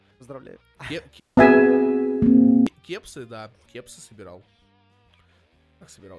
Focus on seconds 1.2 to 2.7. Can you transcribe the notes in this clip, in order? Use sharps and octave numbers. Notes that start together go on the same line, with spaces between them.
B3 C4 F#4 G#4 E5 G#5
A#3 C4